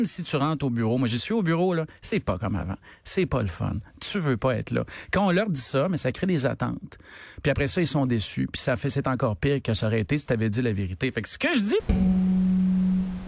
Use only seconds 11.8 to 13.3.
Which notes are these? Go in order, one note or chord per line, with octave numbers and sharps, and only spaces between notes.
F#3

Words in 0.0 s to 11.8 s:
si tu rentres au bureau, moi j'y suis au bureau là, c'est pas comme avant, c'est pas le fun. Tu veux pas être là. Quand on leur dit ça, mais ça crée des attentes. Puis après ça, ils sont déçus. Puis ça fait, c'est encore pire que ça aurait été si tu avais dit la vérité. Fait que ce que je dis